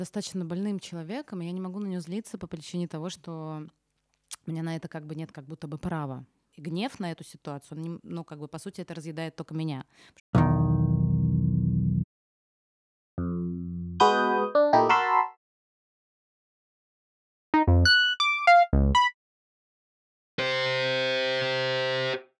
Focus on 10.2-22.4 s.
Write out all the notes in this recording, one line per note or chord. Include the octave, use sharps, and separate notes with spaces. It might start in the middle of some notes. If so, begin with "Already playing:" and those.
B1 E2 D#3
F2
G#3 B3 F#4 B4 D#6 G6
D4
A#2 A3 D#4 E4 G4
F#4 A#4 A5 B5 C6 E6
D#4
F2
F#6
D6
F5
C#2
B5
G4 C5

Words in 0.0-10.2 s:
достаточно больным человеком, и я не могу на нее злиться по причине того, что у меня на это как бы нет как будто бы права гнев на эту ситуацию, он, не, ну, как бы, по сути, это разъедает только меня, потому